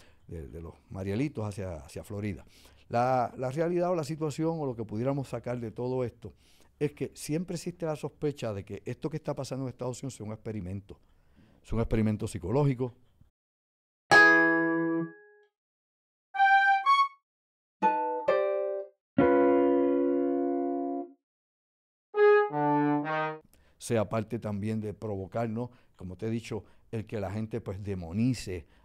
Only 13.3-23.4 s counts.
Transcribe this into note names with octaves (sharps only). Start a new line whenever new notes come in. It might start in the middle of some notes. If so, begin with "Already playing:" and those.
E3 G#4
G5
C#6
D#4 B4 A5
G4 C5 D5
C#4 F4 B4
G#4
D3
D#3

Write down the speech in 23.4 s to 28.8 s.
sea parte también de provocarnos, como te he dicho, el que la gente pues demonice